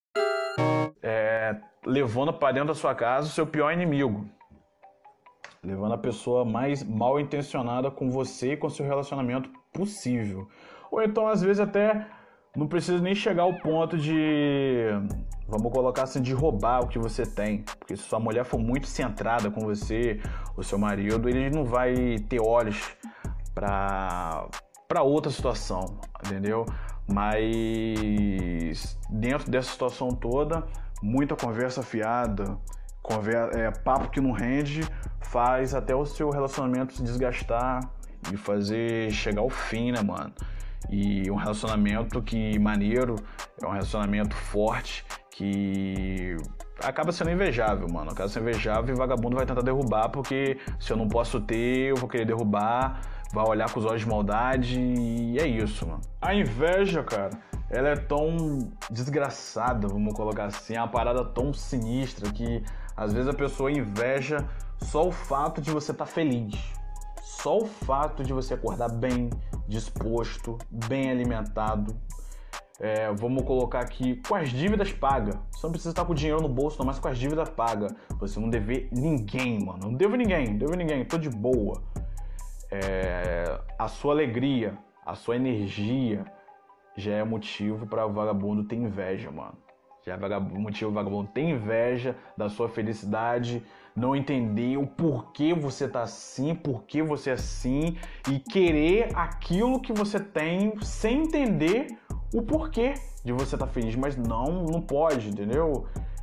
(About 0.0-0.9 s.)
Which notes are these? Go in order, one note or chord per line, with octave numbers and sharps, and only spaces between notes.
G4 G#4 E5 F6
B2 D#3 C#5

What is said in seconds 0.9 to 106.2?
é, levando para dentro da sua casa o seu pior inimigo. Levando a pessoa mais mal intencionada com você e com seu relacionamento possível. Ou então, às vezes, até não precisa nem chegar ao ponto de, vamos colocar assim, de roubar o que você tem. Porque se sua mulher for muito centrada com você, o seu marido, ele não vai ter olhos para para outra situação, entendeu? Mas dentro dessa situação toda, muita conversa fiada, conversa, é, papo que não rende, faz até o seu relacionamento se desgastar e fazer chegar ao fim, né, mano? E um relacionamento que maneiro, é um relacionamento forte que acaba sendo invejável, mano. Acaba sendo invejável e vagabundo vai tentar derrubar, porque se eu não posso ter, eu vou querer derrubar, vai olhar com os olhos de maldade e é isso, mano. A inveja, cara, ela é tão desgraçada, vamos colocar assim, é uma parada tão sinistra que às vezes a pessoa inveja só o fato de você estar tá feliz. Só o fato de você acordar bem, disposto, bem alimentado. É, vamos colocar aqui com as dívidas pagas. Você não precisa estar com o dinheiro no bolso, não, mas com as dívidas pagas. Você não deve ninguém, mano. Não devo ninguém, não devo ninguém, tô de boa. É, a sua alegria, a sua energia já é motivo para o vagabundo ter inveja, mano. Já é vagabundo, motivo vagabundo ter inveja da sua felicidade, não entender o porquê você tá assim, porquê você é assim e querer aquilo que você tem sem entender o porquê de você estar tá feliz, mas não, não pode, entendeu?